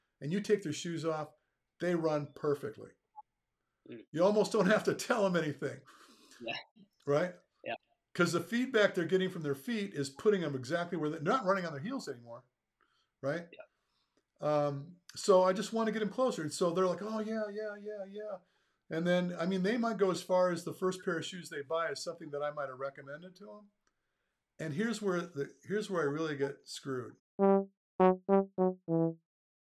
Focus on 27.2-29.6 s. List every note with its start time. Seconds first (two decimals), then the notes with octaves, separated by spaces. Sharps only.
27.40 G3
28.00 F#3
28.29 G3
28.58 F#3
28.88 E3